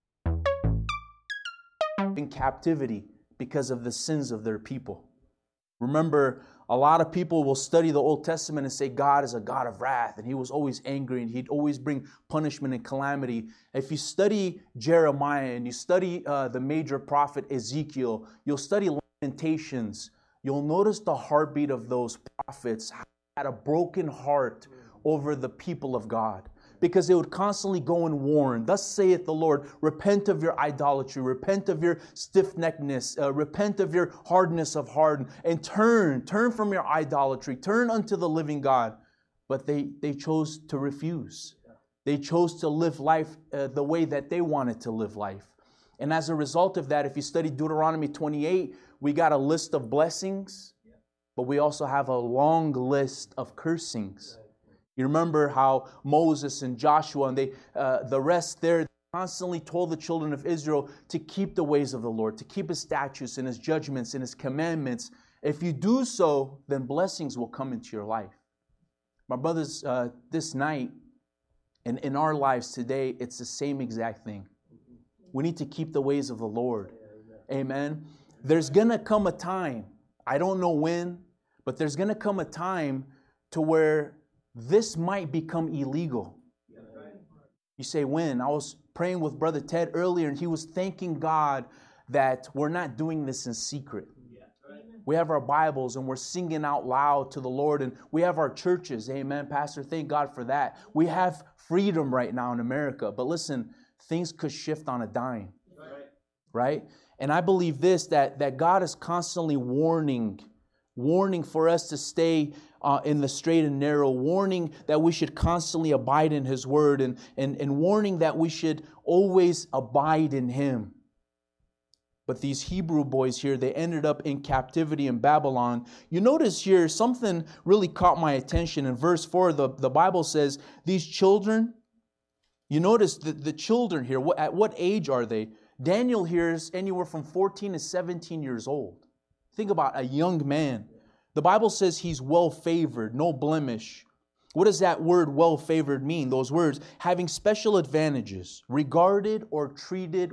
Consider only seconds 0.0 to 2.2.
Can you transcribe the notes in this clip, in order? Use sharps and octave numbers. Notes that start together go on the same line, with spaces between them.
E2
C#5
A1
D6
G#6
F6
D#5
G3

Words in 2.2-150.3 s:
in captivity? Because of the sins of their people. Remember, a lot of people will study the Old Testament and say God is a God of wrath, and He was always angry and He'd always bring punishment and calamity. If you study Jeremiah and you study uh, the major prophet Ezekiel, you'll study Lamentations, you'll notice the heartbeat of those prophets had a broken heart over the people of God because they would constantly go and warn, Thus saith the Lord, repent of your idolatry, repent of your stiff neckedness, uh, repent of your hardness of heart, and turn, turn from your idolatry, turn unto the living God. But they, they chose to refuse. They chose to live life uh, the way that they wanted to live life. And as a result of that, if you study Deuteronomy 28, we got a list of blessings, but we also have a long list of cursings. You remember how Moses and Joshua and they, uh, the rest there constantly told the children of Israel to keep the ways of the Lord, to keep his statutes and his judgments and his commandments. If you do so, then blessings will come into your life. My brothers, uh, this night and in our lives today, it's the same exact thing. We need to keep the ways of the Lord. Amen. There's going to come a time, I don't know when, but there's going to come a time to where this might become illegal. You say, when? I was praying with Brother Ted earlier, and he was thanking God that we're not doing this in secret. We have our Bibles and we're singing out loud to the Lord, and we have our churches. Amen, Pastor. Thank God for that. We have freedom right now in America. But listen, things could shift on a dime. Right? And I believe this that, that God is constantly warning, warning for us to stay uh, in the straight and narrow, warning that we should constantly abide in His Word, and, and, and warning that we should always abide in Him. But these Hebrew boys here, they ended up in captivity in Babylon. You notice here, something really caught my attention. In verse 4, the, the Bible says, These children, you notice the, the children here, what, at what age are they? Daniel here is anywhere from 14 to 17 years old. Think about a young man. The Bible says he's well favored, no blemish. What does that word well favored mean? Those words, having special advantages, regarded or treated